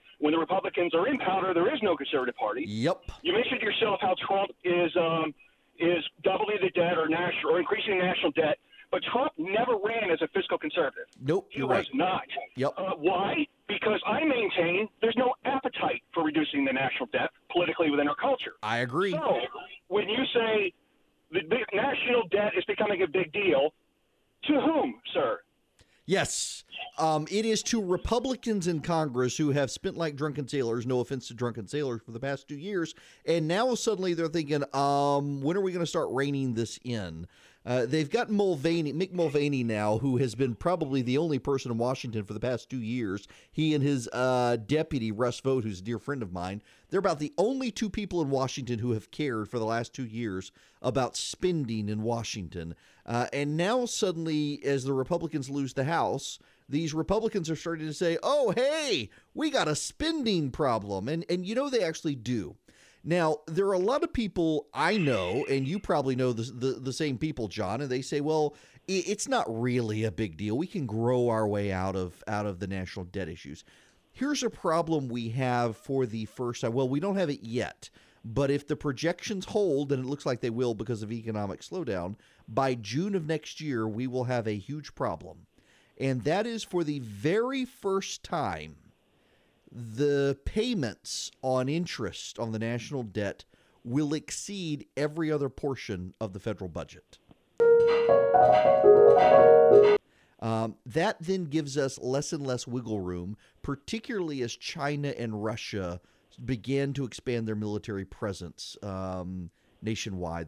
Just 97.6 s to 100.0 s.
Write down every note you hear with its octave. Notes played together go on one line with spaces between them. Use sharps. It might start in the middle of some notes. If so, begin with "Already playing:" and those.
Already playing: A#4
C#5
F#5
D#5
F#5
C#5
G#4
A#4
C#5
F#5
D#5
C#5
A#4
G#4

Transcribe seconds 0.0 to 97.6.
When the Republicans are in power, there is no conservative party. Yep. You mentioned yourself how Trump is um, is doubling the debt or national or increasing national debt. But Trump never ran as a fiscal conservative. Nope, he was right. not. Yep. Uh, why? Because I maintain there's no appetite for reducing the national debt politically within our culture. I agree. So when you say the national debt is becoming a big deal, to whom, sir? Yes. Um, it is to Republicans in Congress who have spent like drunken sailors, no offense to drunken sailors, for the past two years. And now suddenly they're thinking, um, when are we going to start reining this in? Uh, they've got Mulvaney, Mick Mulvaney now, who has been probably the only person in Washington for the past two years. He and his uh, deputy, Russ Vought, who's a dear friend of mine, they're about the only two people in Washington who have cared for the last two years about spending in Washington. Uh, and now suddenly, as the Republicans lose the House, these Republicans are starting to say, oh, hey, we got a spending problem. And, and you know, they actually do. Now, there are a lot of people I know, and you probably know the, the, the same people, John, and they say, well, it's not really a big deal. We can grow our way out of out of the national debt issues. Here's a problem we have for the first time. Well, we don't have it yet, but if the projections hold, and it looks like they will because of economic slowdown, by June of next year, we will have a huge problem. And that is for the very first time, the payments on interest on the national debt will exceed every other portion of the federal budget.